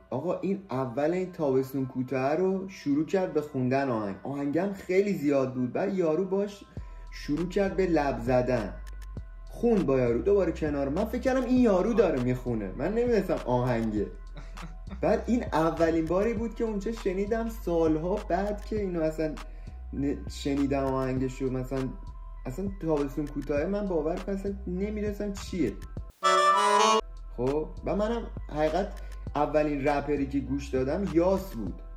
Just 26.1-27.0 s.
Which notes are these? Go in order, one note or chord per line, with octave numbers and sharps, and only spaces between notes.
F#3 D5 E5
D5
G#3 B5
A3